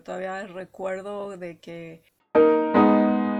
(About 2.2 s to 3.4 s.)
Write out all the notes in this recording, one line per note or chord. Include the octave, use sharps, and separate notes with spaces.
A#3 D#4 A#4
G#3 B3 D#4